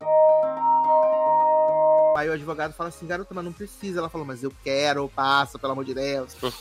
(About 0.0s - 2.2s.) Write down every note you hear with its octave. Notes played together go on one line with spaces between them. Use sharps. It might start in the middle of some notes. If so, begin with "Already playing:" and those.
D#3 D#5
G5
C4
A#5
D#4 C6
G5
A#5
D#3
D#5
D#3 C5
C5